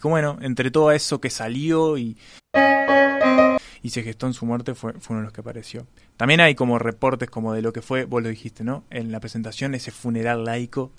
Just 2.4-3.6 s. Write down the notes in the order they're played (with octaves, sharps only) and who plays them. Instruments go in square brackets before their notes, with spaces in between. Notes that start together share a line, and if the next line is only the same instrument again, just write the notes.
[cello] C#4 [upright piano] D#5
[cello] C#4 [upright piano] C#5
[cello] C4 [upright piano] D#5
[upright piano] D#5